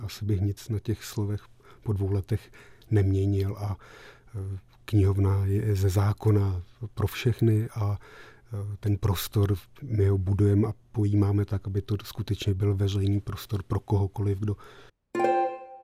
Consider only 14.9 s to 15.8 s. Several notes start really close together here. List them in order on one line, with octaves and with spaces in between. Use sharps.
F4 G5 C5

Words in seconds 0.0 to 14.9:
Asi bych nic na těch slovech po dvou letech neměnil a e, knihovna je ze zákona pro všechny a e, ten prostor my ho budujeme a pojímáme tak, aby to skutečně byl veřejný prostor pro kohokoliv, kdo